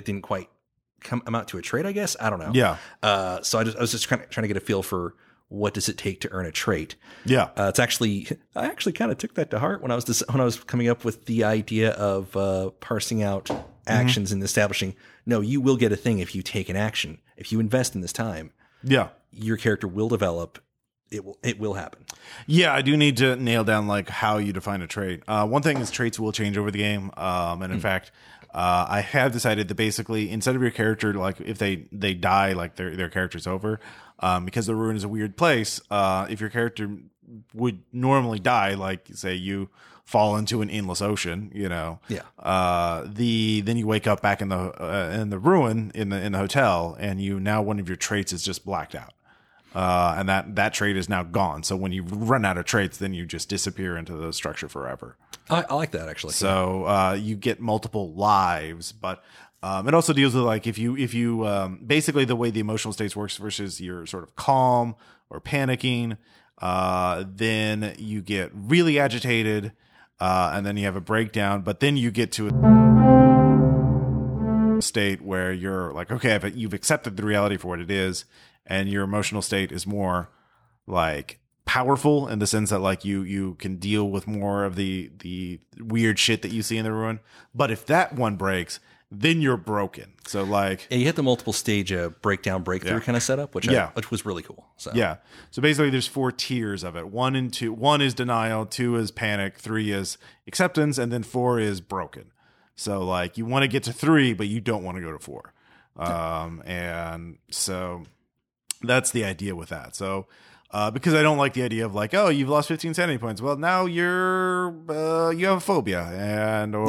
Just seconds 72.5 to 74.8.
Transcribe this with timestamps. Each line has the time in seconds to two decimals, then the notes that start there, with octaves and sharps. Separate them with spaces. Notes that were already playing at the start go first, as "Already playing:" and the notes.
Already playing: D2 C3
72.63 A3
72.98 C4
74.37 A3